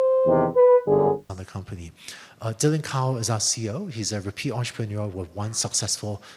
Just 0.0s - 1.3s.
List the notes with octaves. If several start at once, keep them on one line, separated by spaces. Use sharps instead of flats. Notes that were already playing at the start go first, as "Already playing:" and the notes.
Already playing: C5
E2 C3 D#3
B4
G1 F#2 D3 G#4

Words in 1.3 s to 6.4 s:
on the company. Uh, Dylan Kao is our CEO. He's a repeat entrepreneur with one successful